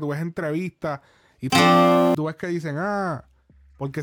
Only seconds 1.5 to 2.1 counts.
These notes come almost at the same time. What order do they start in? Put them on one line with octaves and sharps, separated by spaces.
C4 F3 D4